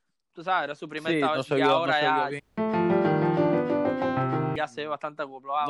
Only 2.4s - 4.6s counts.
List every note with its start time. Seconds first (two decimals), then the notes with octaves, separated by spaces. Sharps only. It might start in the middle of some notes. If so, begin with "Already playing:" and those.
2.57 A3
2.73 F3
2.90 G3
3.05 D#3
3.22 F3
3.37 D4
3.53 B3
3.70 D4
3.85 C4
4.02 C4
4.17 C3
4.33 D#3